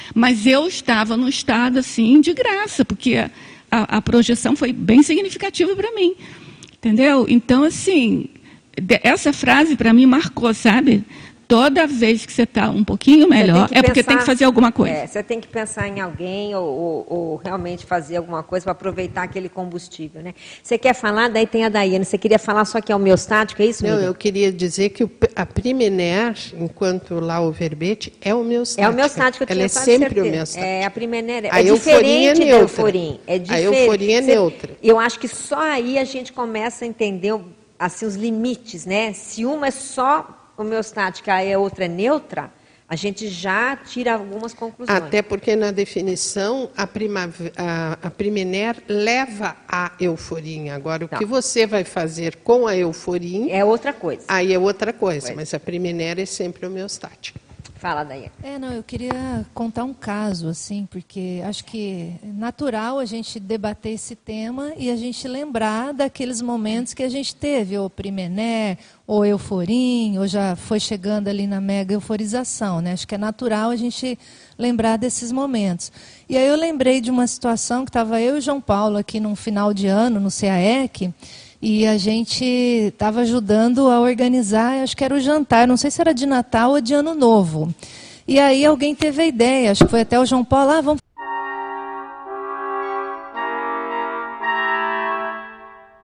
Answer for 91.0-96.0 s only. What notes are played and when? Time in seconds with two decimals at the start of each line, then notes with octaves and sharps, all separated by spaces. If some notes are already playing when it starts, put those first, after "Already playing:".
91.18 C#4 E4 G4 A#5
92.27 C#4 E4 G4
92.80 C#6
93.34 A#3 C#4 E4 G4 A#5
93.89 A#5
94.41 A3 E4 G4 A#5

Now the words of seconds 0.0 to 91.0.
Mas eu estava num estado assim de graça, porque a, a projeção foi bem significativa para mim, entendeu? Então, assim, essa frase para mim marcou, sabe? Toda vez que você está um pouquinho melhor, Você é porque tem que fazer alguma coisa. É, você tem que pensar em alguém ou, ou- ou realmente fazer alguma coisa para aproveitar aquele combustível, né? Você quer falar? Daí tem a Daiane. Você queria falar só que é homeostático, é isso, Não, Miriam? eu queria dizer que o a Primener, enquanto lá o verbete, é homeostática. É homeostático, eu Ela tinha é quase sempre certeza. homeostática. É, a primeira é A euforia é diferente da neutra. euforia. É A diferente. euforia é Você- neutra. Eu acho que só aí a gente começa a entender assim, os limites, né? Se uma é só homeostática e a outra é neutra, a gente já tira algumas conclusões. Até porque na definição a, primavera, a, a Primener leva à euforia. Agora, o Tá. que você vai fazer com a euforia, É outra coisa. aí é outra coisa. Coisa. Mas a Primener é sempre homeostática. Fala, Daiane. É, não, eu queria contar um caso, assim, porque acho que é natural a gente debater esse tema e a gente lembrar daqueles momentos que a gente teve, ou Primené, ou Euforim, ou já foi chegando ali na mega euforização, né? Acho que é natural a gente lembrar desses momentos. E aí eu lembrei de uma situação que estava eu e João Paulo aqui num final de ano, no CAEC, e a gente estava ajudando a organizar, acho que era o jantar, não sei se era de Natal ou de Ano Novo. E aí alguém teve a ideia, acho que foi até o João Paulo, ah, vamos